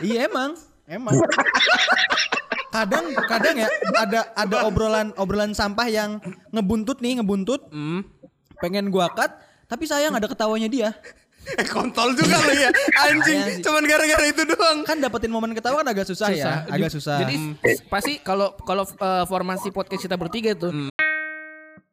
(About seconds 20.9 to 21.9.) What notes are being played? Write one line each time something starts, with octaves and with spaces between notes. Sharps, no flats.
D#4